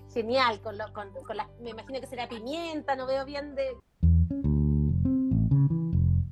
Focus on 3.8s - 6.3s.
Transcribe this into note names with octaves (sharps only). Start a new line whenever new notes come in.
E2
C#4
D2
F1
C4
A1
C#3
E3
F1